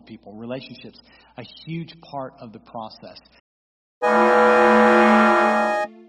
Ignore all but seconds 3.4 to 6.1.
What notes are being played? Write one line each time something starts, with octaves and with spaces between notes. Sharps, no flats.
D3 E3 G3 A3 F4 B4 D#5 G#5